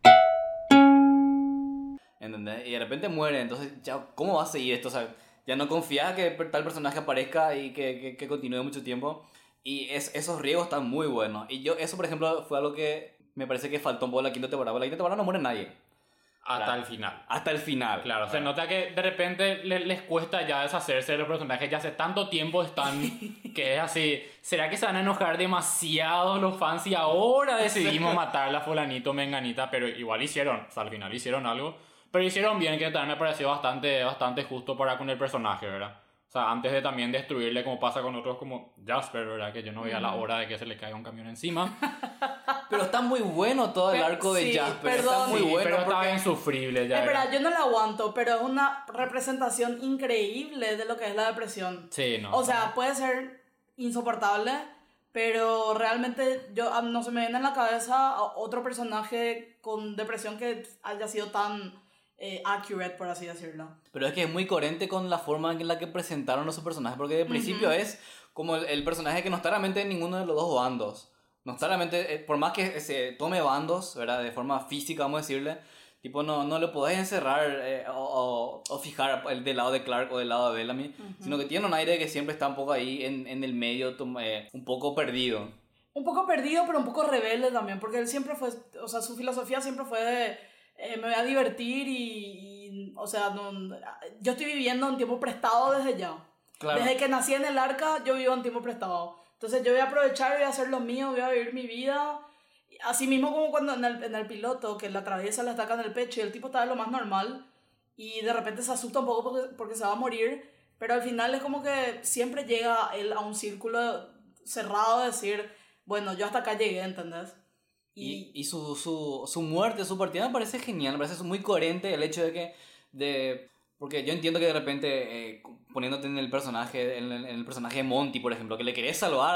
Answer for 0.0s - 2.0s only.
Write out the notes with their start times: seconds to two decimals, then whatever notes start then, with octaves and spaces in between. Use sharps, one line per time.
0.05 E5 F#5
0.71 C#4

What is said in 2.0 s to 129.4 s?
¿entendés? Y de repente muere, entonces, ya, ¿cómo va a seguir esto? O sea, ya no confías que tal personaje aparezca y que, que, que continúe mucho tiempo. Y es, esos riesgos están muy buenos. Y yo, eso por ejemplo, fue algo que me parece que faltó un poco en la quinta temporada. la quinta temporada no muere nadie. Hasta el final. Hasta el final. Claro, se nota que de repente les, cuesta ya deshacerse de los personajes, ya hace tanto tiempo están que es así. ¿Será que se van a enojar demasiado los fans y ahora decidimos matar a la fulanito menganita? Pero igual hicieron, sea, al final hicieron algo. Pero hicieron bien, que también me pareció bastante, bastante justo para con el personaje, ¿verdad? O sea, antes de también destruirle como pasa con otros como Jasper, ¿verdad? Que yo no veía la hora de que se le caiga un camión encima. pero está muy bueno todo el arco de Jasper. Perdón, está muy bueno. Pero está insufrible ya. Espera, yo no la aguanto, pero es una representación increíble de lo que es la depresión. Sí, no. O sea, puede ser insoportable, pero realmente yo no se me viene en la cabeza otro personaje con depresión que haya sido tan eh, accurate, por así decirlo. Pero es que es muy coherente con la forma en la que presentaron a su personaje, porque de principio es como el, personaje que no está realmente en ninguno de los dos bandos. No está realmente, eh, por más que se tome bandos, ¿verdad? De forma física, vamos a decirle, tipo, no, no lo podés encerrar eh, o, o, fijar el del lado de Clark o del lado de Bellamy, sino que tiene un aire que siempre está un poco ahí en, en el medio, un poco perdido. Un poco perdido, pero un poco rebelde también, porque él siempre fue, o sea, su filosofía siempre fue de eh, me voy a divertir y, o sea, yo estoy viviendo en tiempo prestado desde ya. Desde que nací en el arca, yo vivo en tiempo prestado. Entonces yo voy a aprovechar, voy a hacer lo mío, voy a vivir mi vida. Así mismo como cuando en el, en el piloto, que la atraviesa, la estaca en el pecho y el tipo está de lo más normal y de repente se asusta un poco porque, porque se va a morir, pero al final es como que siempre llega él a un círculo cerrado de decir, bueno, yo hasta acá llegué, ¿entendés? Y, y su, su, su, muerte, su partida me parece genial, me parece muy coherente el hecho de que... De, porque yo entiendo que de repente, eh, poniéndote en el personaje, en el, personaje de Monty, por ejemplo, que le querés salvar